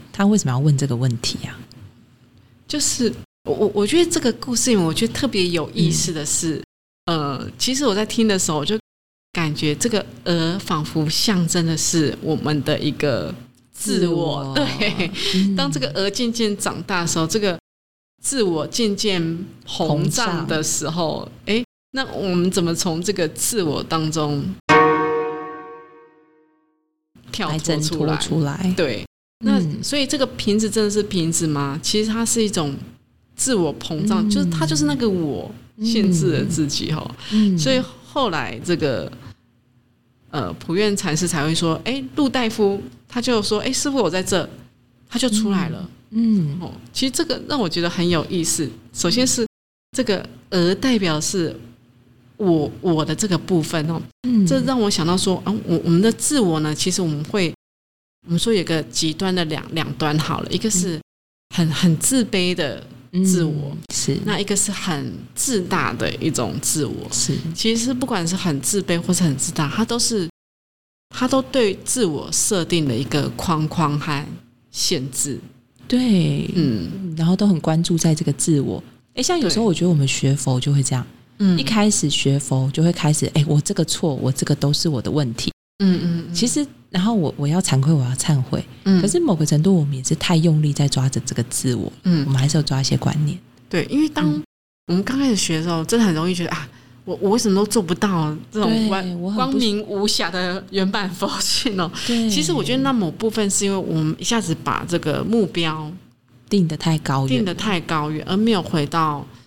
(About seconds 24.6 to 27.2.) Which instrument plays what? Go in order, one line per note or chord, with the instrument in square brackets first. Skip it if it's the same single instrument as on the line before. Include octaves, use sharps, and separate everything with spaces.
[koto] D#4 F4 F#4 A#4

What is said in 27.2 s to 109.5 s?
跳脱出来？出来？对，那所以这个瓶子真的是瓶子吗？其实它是一种自我膨胀，就是它就是那个我。限制了自己哈，所以后来这个呃普愿禅师才会说：“哎，陆大夫，他就说：‘哎，师傅，我在这。’他就出来了。嗯，哦，其实这个让我觉得很有意思。首先是这个鹅代表是我我的这个部分哦，这让我想到说啊，我我们的自我呢，其实我们会我们说有个极端的两两端好了，一个是很很自卑的。”自我。是。那一个是很自大的一种自我，是。其实不管是很自卑或是很自大，他都是他都对自我设定了一个框框和限制，对，嗯，然后都很关注在这个自我。哎，像有时候我觉得我们学佛就会这样，嗯，一开始学佛就会开始，哎，我这个错，我这个都是我的问题。嗯嗯，其实，然后我我要惭愧，我要忏悔。嗯，可是某个程度，我们也是太用力在抓着这个自我。嗯，我们还是要抓一些观念。对，因为当我们刚开始学的时候，真的很容易觉得啊，我我为什么都做不到这种对光光明无瑕的原版佛性哦？对，其实我觉得那某部分是因为我们一下子把这个目标定的太高远，定得太高远，而没有回到